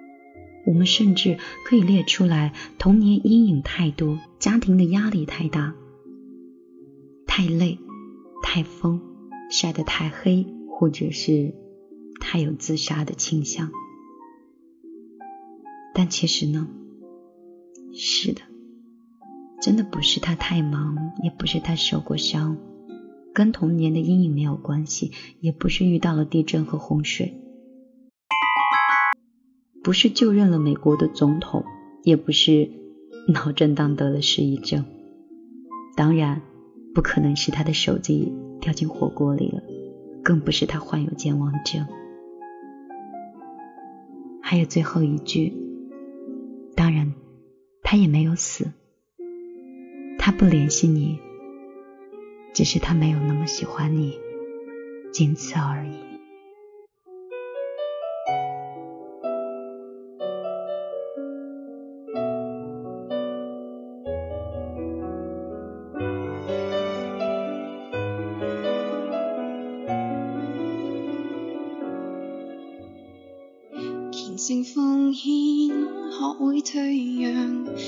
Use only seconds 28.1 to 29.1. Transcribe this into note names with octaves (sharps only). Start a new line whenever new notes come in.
A5 C6 C7 D7 E7 F#7
B5 D#6 B6
G#5 C#6
C6 E6 G#6 C#7
C#6 F#6 G#6 B6 C#7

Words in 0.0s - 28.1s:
我们甚至可以列出来：童年阴影太多，家庭的压力太大，太累、太疯、晒得太黑，或者是太有自杀的倾向。但其实呢？是的，真的不是他太忙，也不是他受过伤，跟童年的阴影没有关系，也不是遇到了地震和洪水，